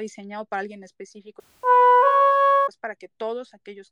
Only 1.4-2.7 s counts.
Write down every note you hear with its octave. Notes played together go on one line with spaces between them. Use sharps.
B4
C#5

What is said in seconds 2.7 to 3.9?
es para que todos aquellos